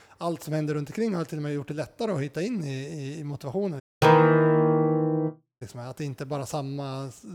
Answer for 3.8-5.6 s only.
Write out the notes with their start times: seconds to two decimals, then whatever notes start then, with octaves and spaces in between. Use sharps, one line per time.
4.02 D#3 E3 A#3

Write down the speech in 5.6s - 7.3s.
Liksom, att det inte bara är samma